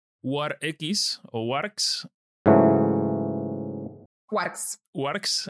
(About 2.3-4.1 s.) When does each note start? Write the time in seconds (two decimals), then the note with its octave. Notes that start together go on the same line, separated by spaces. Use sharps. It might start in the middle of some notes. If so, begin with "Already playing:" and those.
2.46 G#2 C#3 E3 F#3 A3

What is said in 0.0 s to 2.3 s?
WarX o WarX?